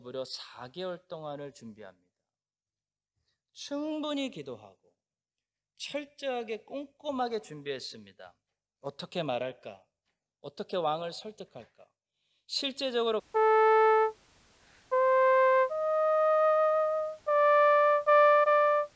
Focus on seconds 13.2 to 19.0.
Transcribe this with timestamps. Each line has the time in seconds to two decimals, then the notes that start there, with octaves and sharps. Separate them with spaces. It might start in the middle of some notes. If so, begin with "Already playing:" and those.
13.36 A4
14.93 C5
15.71 D#5
17.28 D5
18.07 D5
18.46 D5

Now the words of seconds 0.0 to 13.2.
무려 4개월 동안을 준비합니다. 충분히 기도하고 철저하게 꼼꼼하게 준비했습니다. 어떻게 말할까? 어떻게 왕을 설득할까? 실제적으로